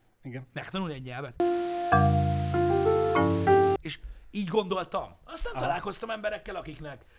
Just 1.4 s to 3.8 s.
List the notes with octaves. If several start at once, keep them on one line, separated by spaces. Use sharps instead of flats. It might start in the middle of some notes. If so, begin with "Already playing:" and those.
Already playing: F4
F2 C#3 G3
F4
G4
A4
G2 F3 C#4 E4
G4